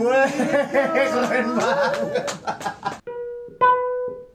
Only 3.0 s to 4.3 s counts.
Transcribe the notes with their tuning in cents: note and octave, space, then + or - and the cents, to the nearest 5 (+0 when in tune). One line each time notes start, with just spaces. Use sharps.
B4 -45
B4 +15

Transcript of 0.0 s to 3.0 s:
Wah, keren banget.